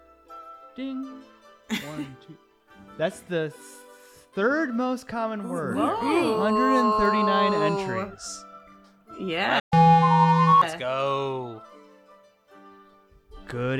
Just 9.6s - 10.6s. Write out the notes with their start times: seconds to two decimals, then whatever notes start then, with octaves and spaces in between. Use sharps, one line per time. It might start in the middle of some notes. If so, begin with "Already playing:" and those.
9.73 E3 G#5
10.02 C6
10.10 A#5
10.28 A#5
10.37 C6
10.46 C#6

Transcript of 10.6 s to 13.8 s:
Let's go. Good